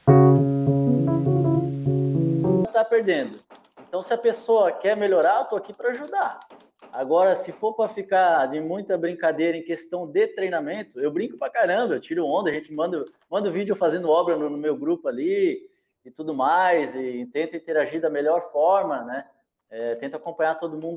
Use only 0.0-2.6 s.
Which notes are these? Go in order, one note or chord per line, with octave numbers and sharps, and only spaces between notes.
C#3 F#4
C#3
C#3
B3
E3
E4
C#3 F#4
F4
E4
C#3 F4
C#3 F#4
E3
F#3 G4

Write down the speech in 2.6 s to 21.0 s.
estar tá perdendo. Então, se a pessoa quer melhorar, eu estou aqui para ajudar. Agora, se for para ficar de muita brincadeira em questão de treinamento, eu brinco para caramba, eu tiro onda, a gente manda, manda vídeo fazendo obra no, no meu grupo ali e tudo mais, e tenta interagir da melhor forma, né? É, tento acompanhar todo mundo